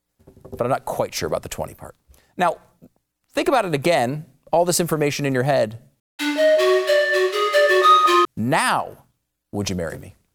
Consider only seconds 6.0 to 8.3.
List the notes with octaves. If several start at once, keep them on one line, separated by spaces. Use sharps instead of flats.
D4
D#5
F#4
D5
F#4
G#4
D5
F#4
D#6
F4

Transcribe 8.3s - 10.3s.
Now, would you marry me?